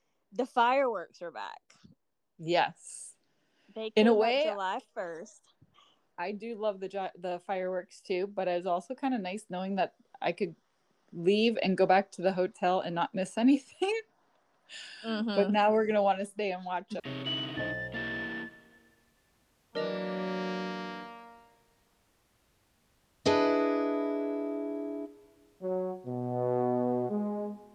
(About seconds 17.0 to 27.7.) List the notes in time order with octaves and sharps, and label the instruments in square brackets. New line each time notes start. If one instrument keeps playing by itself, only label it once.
[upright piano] C3 [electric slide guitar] D#4 G#4 C#5
[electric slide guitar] D3 D#4 E4 [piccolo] F#7
[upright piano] B1 C5 D#5 [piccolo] A6
[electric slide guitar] A#3 E4 G4 [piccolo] A6
[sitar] E3 D4 [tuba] F#3 [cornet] A#3 [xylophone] A#4 D#5 F7
[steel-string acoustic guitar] D4 E4 G#4 B4 D#5
[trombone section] F#3
B2
G#3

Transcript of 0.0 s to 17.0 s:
the fireworks are back. Yes. They In a way- July first. I do love the jo- the fireworks too, but it's also kind of nice knowing that I could leave and go back to the hotel and not miss anything. But now we're gonna want to stay and watch them.